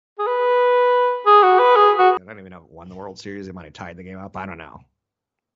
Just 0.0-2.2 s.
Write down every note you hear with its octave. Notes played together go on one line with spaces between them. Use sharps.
G#4
B4
G#4
F#4
B4
G#4
F#4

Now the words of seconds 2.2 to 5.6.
I don't even know if it won the World Series. They might have tied the game up. I don't know.